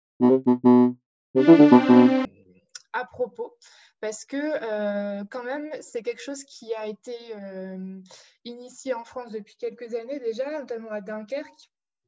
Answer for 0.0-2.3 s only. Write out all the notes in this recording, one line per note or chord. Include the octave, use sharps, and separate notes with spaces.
B2
C3
B2
B2
C3 D4
E3
D3
B2 C4
B2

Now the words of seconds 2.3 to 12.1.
à propos, parce que quand même, c'est quelque chose qui a été initié en France depuis quelques années déjà, notamment à Dunkerque